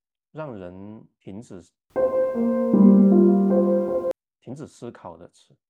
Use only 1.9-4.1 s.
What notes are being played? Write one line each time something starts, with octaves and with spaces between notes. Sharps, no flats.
C5
A#3
G3
F4
C5
C5